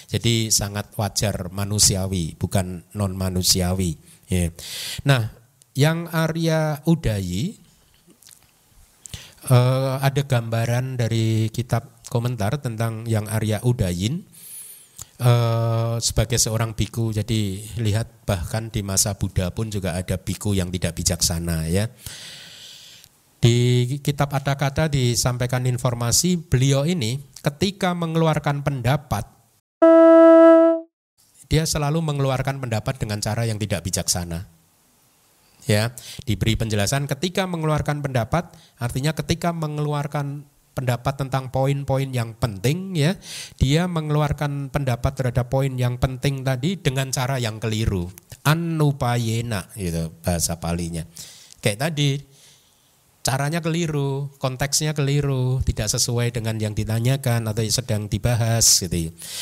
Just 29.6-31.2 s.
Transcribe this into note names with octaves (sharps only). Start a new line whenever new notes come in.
E4